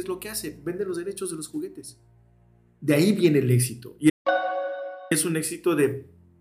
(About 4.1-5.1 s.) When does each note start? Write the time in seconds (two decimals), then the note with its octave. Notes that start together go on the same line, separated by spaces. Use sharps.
4.26 C#5 F#5